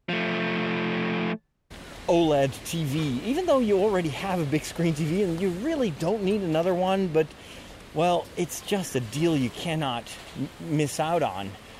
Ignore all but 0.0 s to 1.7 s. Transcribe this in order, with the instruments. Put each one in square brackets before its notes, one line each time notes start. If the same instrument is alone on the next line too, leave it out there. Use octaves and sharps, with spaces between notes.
[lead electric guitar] F3 A3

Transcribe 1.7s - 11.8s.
OLED TV, even though you already have a big screen TV and you really don't need another one. But well, it's just a deal you cannot m- miss out on,